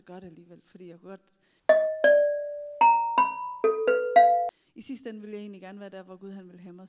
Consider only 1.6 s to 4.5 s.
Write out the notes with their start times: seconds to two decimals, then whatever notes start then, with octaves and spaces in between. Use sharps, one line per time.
1.69 D#5
2.04 D5
2.81 A#5
3.18 B5
3.64 A4
3.88 B4
4.16 F5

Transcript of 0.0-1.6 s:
gøre det alligevel. Fordi jeg kunne godt,